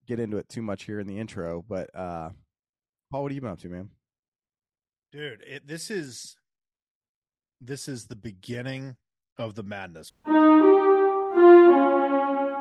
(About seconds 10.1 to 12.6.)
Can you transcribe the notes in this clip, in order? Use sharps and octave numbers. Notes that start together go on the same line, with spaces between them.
D#4
G4
F4
C#4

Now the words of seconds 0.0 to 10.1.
get into it too much here in the intro, but uh, Paul, what have you been up to, man? Dude, it, this is this is the beginning of the madness